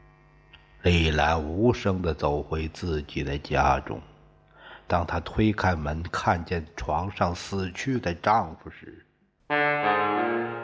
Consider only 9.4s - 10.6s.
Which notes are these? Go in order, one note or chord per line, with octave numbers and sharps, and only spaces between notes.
D3
G#2
A#2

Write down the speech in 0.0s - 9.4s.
丽兰无声的走回自己的家中。当她推开门，看见床上死去的丈夫时，